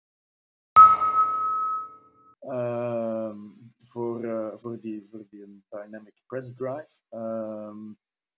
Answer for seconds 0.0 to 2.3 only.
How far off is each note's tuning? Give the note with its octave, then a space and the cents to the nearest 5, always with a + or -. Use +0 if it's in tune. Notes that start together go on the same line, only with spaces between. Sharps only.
E6 -45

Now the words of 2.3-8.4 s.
uh, voor, voor, die, voor die Dynamic Press Drive. Ehm,